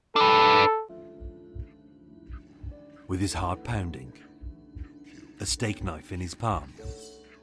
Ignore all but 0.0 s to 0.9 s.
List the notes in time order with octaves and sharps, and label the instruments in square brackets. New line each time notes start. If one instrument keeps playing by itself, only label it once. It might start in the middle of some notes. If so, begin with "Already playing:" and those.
[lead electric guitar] D4 B4 [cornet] A4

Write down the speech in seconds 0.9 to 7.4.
With his heart pounding, a steak knife in his palm,